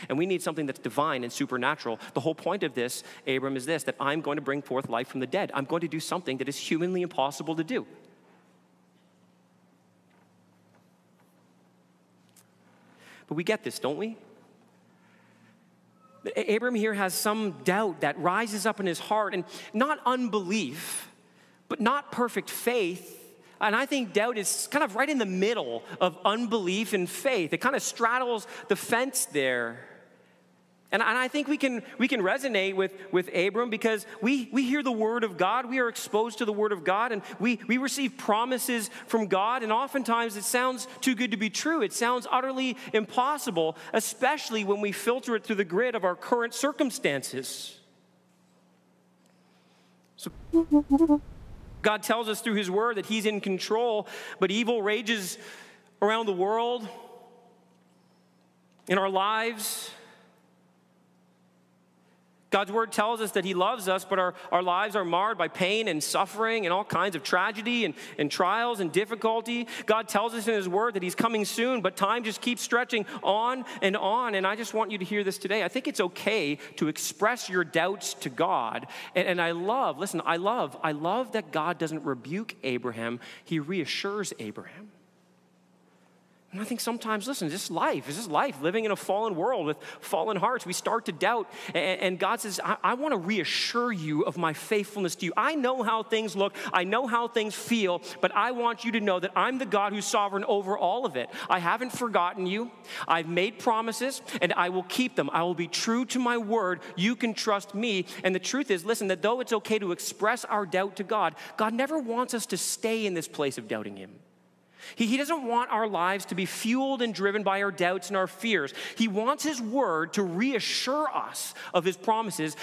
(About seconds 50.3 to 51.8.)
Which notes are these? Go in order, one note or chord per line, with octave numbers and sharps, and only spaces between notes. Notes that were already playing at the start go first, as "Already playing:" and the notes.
E4
D4
C#4
E4
D4